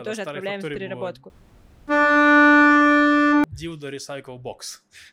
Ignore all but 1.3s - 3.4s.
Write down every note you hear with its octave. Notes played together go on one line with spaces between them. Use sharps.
D4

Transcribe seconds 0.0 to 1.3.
тоже отправляем в переработку.